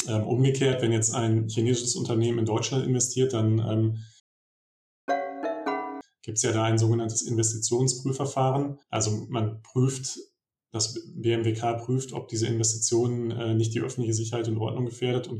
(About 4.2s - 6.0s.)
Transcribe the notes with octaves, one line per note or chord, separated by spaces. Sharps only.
C#4 G4 C#5 F5 F#5
D#4 A#4 E5
C#4 G#4 F#5 B5